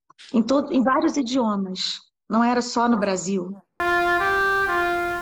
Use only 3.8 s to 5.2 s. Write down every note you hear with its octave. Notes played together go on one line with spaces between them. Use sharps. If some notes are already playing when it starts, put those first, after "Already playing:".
Already playing: F4
G4
F4